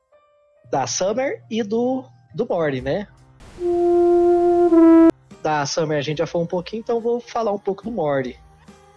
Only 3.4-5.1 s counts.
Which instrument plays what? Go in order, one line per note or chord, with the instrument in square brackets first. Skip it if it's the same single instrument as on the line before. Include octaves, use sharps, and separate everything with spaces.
[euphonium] F4
E4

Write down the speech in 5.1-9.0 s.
Da Summer a gente já falou um pouquinho, então vou falar um pouco do Morty.